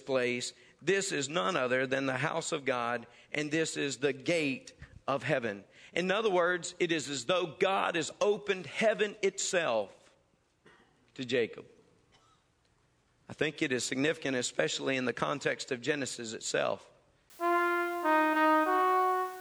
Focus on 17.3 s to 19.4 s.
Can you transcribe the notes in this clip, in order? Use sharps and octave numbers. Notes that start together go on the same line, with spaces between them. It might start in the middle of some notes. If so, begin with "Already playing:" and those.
F4
D#4
D#4
F#4